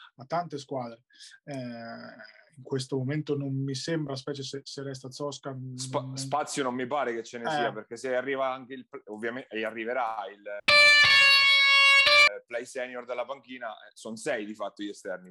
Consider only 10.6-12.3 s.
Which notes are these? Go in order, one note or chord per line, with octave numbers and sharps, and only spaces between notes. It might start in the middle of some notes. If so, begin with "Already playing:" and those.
D5
C#5
D5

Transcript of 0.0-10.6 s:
a tante squadre. Eh, in questo momento non mi sembra, specie se, se resta Zosca. Sp- spazio non mi pare che ce ne eh. sia, perché se arriva anche il, ovviamente, e arriverà il